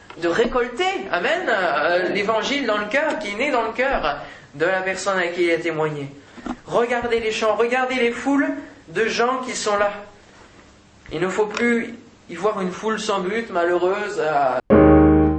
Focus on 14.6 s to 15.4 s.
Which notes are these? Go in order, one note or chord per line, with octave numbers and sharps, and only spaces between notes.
D#2 D#3 G#3 C#5